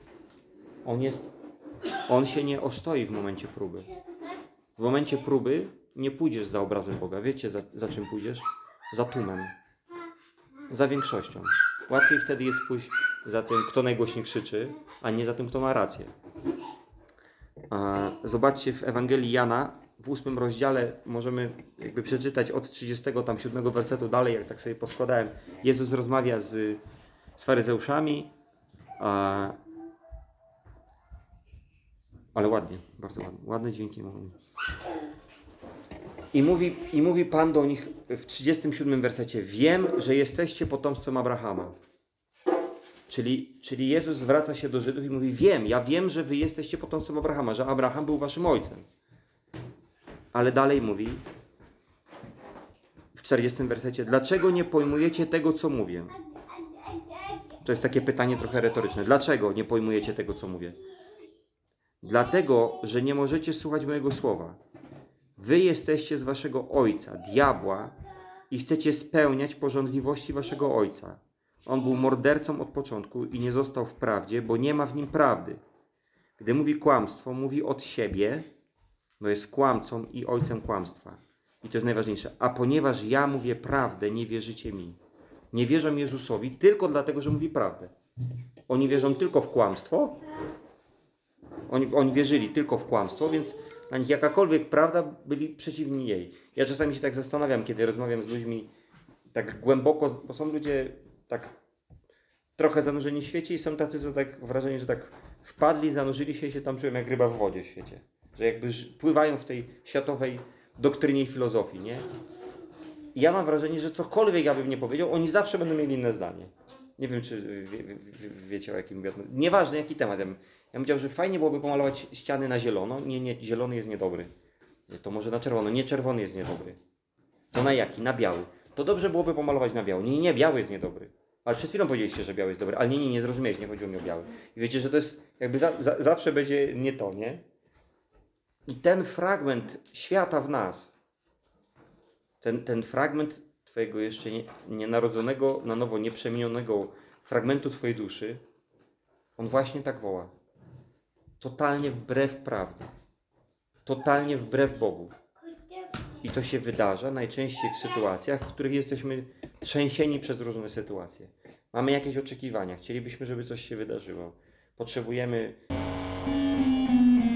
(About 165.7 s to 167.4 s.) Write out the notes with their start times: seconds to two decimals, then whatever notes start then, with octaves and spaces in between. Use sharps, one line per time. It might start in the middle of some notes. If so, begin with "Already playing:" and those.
Already playing: F#2 D3 C#4
166.26 C#4
166.58 C4
166.89 B3
167.20 A#3